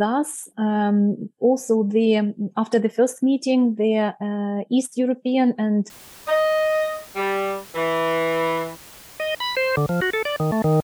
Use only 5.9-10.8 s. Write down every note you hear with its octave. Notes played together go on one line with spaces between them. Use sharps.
D#5
G3
E3
D#5
B5
C5
D3
F3
F#4
A4
D5
D#3
A3
D#3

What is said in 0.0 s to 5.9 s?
us. Um, also, the um, after the first meeting, the uh, East European and